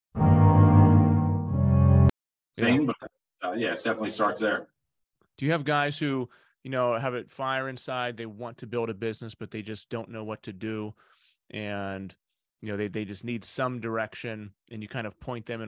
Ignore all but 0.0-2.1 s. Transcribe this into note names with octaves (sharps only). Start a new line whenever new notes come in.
G#1 G2 D#3 A#3
F2 C3 G3 C#4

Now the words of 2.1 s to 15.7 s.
thing, yeah. but uh, yeah, it definitely starts there. Do you have guys who you know have it fire inside? They want to build a business, but they just don't know what to do, and you know they they just need some direction, and you kind of point them in